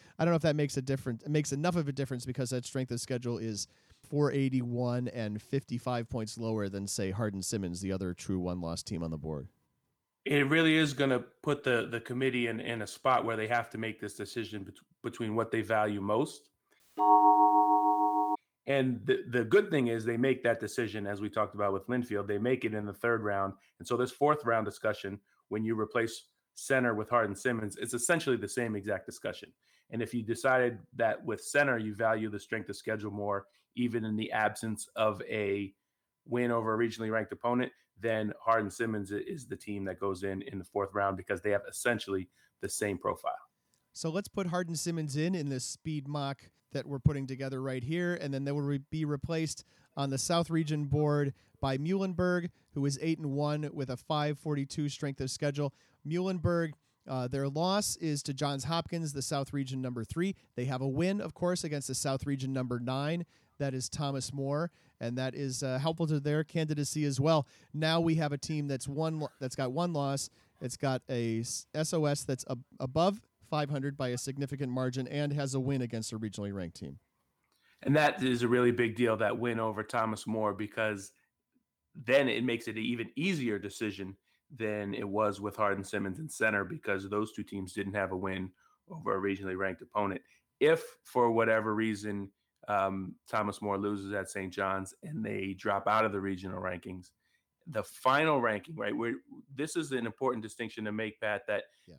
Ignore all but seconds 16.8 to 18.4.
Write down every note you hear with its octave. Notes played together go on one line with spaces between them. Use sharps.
D#4 G#4 F#5 A#5 C#6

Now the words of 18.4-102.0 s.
And the, the good thing is they make that decision, as we talked about with Linfield, they make it in the third round. And so this fourth round discussion, when you replace center with Hardin Simmons, it's essentially the same exact discussion. And if you decided that with center you value the strength of schedule more, even in the absence of a win over a regionally ranked opponent, then Hardin Simmons is the team that goes in in the fourth round because they have essentially the same profile. So let's put Hardin Simmons in in this speed mock that we're putting together right here, and then they will re- be replaced on the South Region board by Muhlenberg, who is eight and one with a 542 strength of schedule. Muhlenberg. Uh, their loss is to Johns Hopkins, the South Region number three. They have a win, of course, against the South Region number nine. That is Thomas More, and that is uh, helpful to their candidacy as well. Now we have a team that's one that's got one loss. It's got a SOS that's ab- above 500 by a significant margin and has a win against a regionally ranked team. And that is a really big deal, that win over Thomas More, because then it makes it an even easier decision than it was with Hardin Simmons and center because those two teams didn't have a win over a regionally ranked opponent. If for whatever reason um, Thomas More loses at St. John's and they drop out of the regional rankings, the final ranking, right? Where this is an important distinction to make, Pat, that yeah.